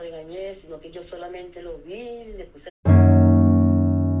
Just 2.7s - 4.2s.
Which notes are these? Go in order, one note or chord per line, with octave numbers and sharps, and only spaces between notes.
F#2 D#3 A#3 C#4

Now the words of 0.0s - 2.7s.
regañé, sino que yo solamente lo vi, le puse